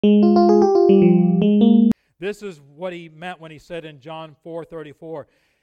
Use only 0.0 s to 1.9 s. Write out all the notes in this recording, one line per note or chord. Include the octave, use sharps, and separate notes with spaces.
G#3
F4
F4
G#4
G4
F4
G3
F3
G#3
A#3